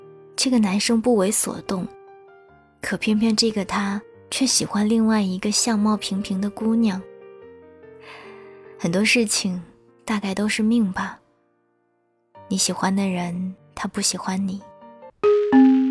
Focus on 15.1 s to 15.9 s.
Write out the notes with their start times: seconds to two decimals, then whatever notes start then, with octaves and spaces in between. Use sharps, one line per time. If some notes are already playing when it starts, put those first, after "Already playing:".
15.24 G#4
15.52 C4